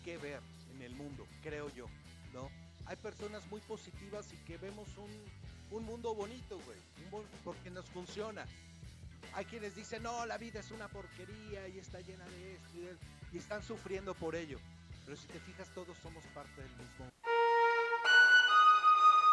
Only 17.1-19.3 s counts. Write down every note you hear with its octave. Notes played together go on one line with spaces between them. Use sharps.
A#4
F#6
D#6
D#6